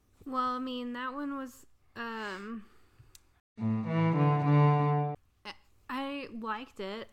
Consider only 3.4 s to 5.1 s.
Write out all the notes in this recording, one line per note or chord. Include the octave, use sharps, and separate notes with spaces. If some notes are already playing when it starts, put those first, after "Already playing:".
A2
E3
D3
D3